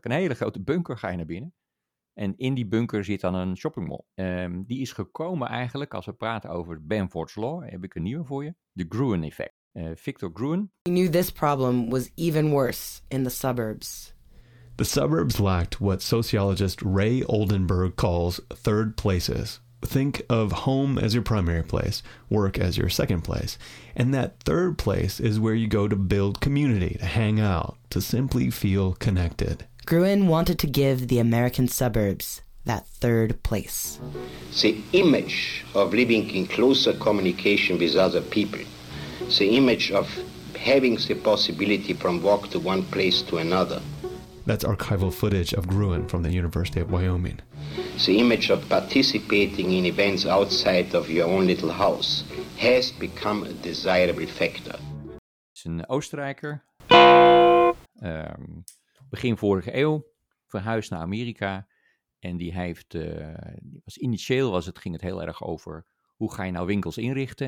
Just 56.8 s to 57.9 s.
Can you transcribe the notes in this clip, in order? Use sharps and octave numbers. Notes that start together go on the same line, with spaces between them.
F4 B4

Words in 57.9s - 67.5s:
um, begin vorige eeuw, verhuisd naar Amerika. En die heeft, uh, was initieel was het, ging het heel erg over hoe ga je nou winkels inrichten